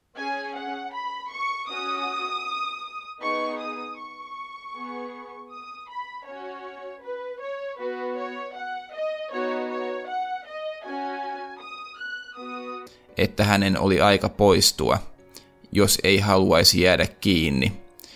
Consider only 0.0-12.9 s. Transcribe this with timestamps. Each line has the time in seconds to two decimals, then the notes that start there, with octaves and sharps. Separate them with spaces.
0.16 C#4 G#4 G#5
0.55 F#5
0.93 B5
1.31 C#6
1.69 C#4 F#4 D#6
3.21 B3 D#4 G#4 C#6
3.60 D#6
3.98 C#6
4.74 B3 G#4
5.50 D#6
5.89 B5
6.26 C#4 F#4 C#5
7.03 B4
7.41 C#5
7.79 B3 F#4 B4
8.17 C#5
8.55 F#5
8.93 D#5
9.32 B3 D#4 F#4 C#5
9.70 C#5
10.08 F#5
10.46 D#5
10.84 C#4 F#4 G#5
11.61 D#6
11.99 F#6
12.36 B3 F#4 D#6